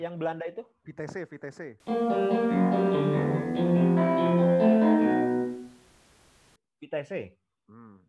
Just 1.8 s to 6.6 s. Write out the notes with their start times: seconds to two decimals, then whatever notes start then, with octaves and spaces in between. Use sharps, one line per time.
1.88 A#3
2.10 G3
2.31 A#3
2.51 F#2
2.72 G3
2.93 D3
3.13 E2
3.34 E2
3.56 F3
3.76 C3
3.97 E4
4.18 F3
4.39 C4
4.60 A3
4.82 D#4
5.01 B2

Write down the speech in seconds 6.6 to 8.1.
Vitesse. Hmm.